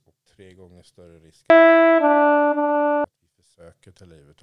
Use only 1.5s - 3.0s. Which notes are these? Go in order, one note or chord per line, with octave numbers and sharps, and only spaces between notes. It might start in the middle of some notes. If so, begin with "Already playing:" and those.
Already playing: E4
D4
D4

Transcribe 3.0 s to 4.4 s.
att vi försöker ta livet